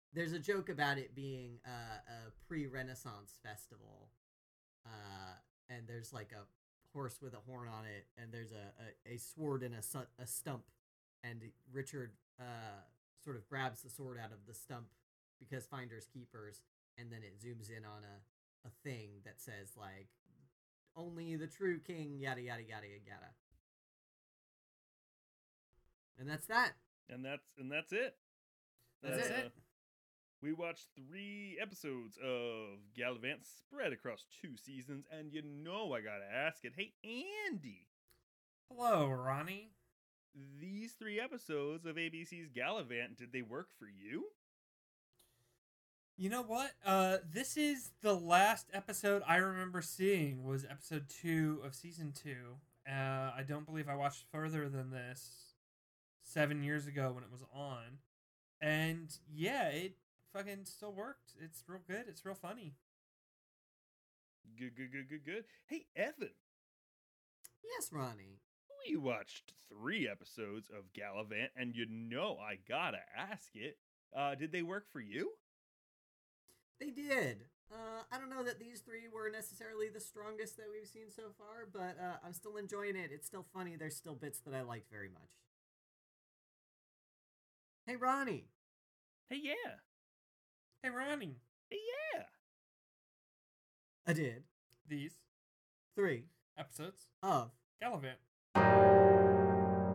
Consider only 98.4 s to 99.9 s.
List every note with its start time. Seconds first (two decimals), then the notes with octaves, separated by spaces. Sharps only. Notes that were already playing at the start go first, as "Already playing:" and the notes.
98.55 A1 F#2 G3 D#4 C5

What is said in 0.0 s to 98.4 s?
There's a joke about it being a, pre-Renaissance festival, uh, and there's like a horse with a horn on it, and there's a, a, a sword and a, a stump, and Richard uh, sort of grabs the sword out of the stump because finders keepers, and then it zooms in on a, a thing that says like only the true king yada yada yada yada. And that's that. and that's and that's it. That's Uh, it. We watched three episodes of Galavant spread across two seasons, and you know I gotta ask it. Hey, Andy, Hello, Ronnie. these three episodes of ABC's Galavant, did they work for you? You know what? Uh, this is the last episode I remember seeing was episode two of season two. Uh, I don't believe I watched further than this seven years ago when it was on. And yeah, it fucking still worked. It's real good. It's real funny. Good, good, good, good, good. Hey, Evan, Yes, Ronnie. we watched three episodes of Galavant, and you know I gotta ask it. Uh, did they work for you? They did. Uh, I don't know know that these three were necessarily the strongest that we've seen so far, but uh, I'm still enjoying it. It's still funny. There's still bits that I liked very much. Hey, Ronnie. Hey, yeah. Hey, Ronnie. Hey, yeah. I did These three episodes of Galavant